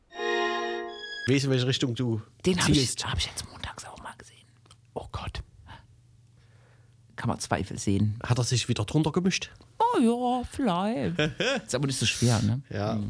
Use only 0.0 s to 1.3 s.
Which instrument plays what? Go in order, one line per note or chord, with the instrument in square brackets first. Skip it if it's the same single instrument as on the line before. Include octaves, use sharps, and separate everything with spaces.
[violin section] A#3 F4 G#4 A#6
G#6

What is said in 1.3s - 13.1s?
weiß, in welche Richtung du Den habe ich, hab ich jetzt montags auch mal gesehen. Oh Gott. Kann man Zweifel sehen. Hat er sich wieder drunter gemischt? Oh ja, vielleicht. ist aber nicht so schwer, ne? Ja.